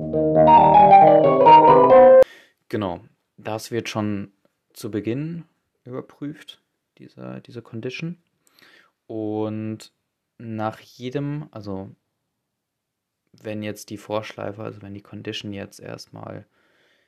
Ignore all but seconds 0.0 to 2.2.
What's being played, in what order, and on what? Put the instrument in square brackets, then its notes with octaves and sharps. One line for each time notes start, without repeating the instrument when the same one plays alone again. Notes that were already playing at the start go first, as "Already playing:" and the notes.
Already playing: [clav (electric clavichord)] D#2
D#3
D#2
A#5
G3 A5
G3 G#5
G5
D#3
D5
C3 C#5
B4
D#3 A#4
C3 B4
B3 C5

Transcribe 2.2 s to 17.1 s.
Genau, das wird schon zu Beginn überprüft, diese, diese Condition. Und nach jedem, also wenn jetzt die Vorschleife, also wenn die Condition jetzt erstmal